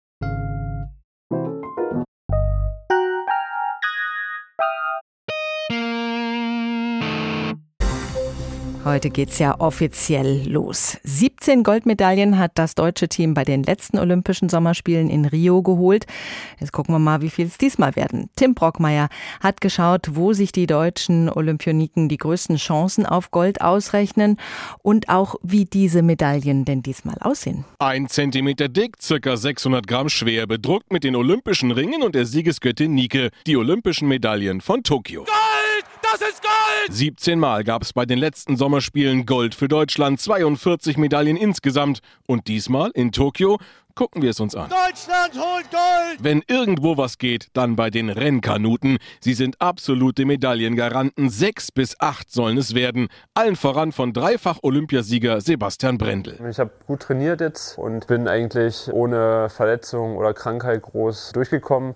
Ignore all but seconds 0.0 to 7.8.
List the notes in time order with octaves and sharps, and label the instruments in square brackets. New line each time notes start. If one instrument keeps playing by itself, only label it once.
[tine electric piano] G#1 C#3 F5
[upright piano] C3 E3 E4 F#4 C5
C#4 A4
C6
D#4 F4 F#4 G#4 A#4 B4
G1 E2 B2
[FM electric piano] G1 D#5
F#4 G5 A#5 F#6
G5 G#5 A#5 F6
D#6 F#6 G#6 A#6
E5 G5 D#6 F6
[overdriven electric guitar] D#5
A#3
D#3 A3